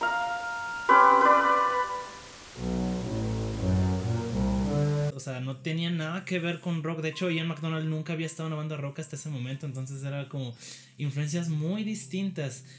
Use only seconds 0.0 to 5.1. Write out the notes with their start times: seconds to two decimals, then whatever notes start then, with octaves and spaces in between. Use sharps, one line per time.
0.01 F5 A#5
0.89 C4 C#4 G4 B4
1.21 B4 D5
2.57 B1
3.03 A1
3.58 F#2
4.03 A#2
4.35 C2
4.69 D3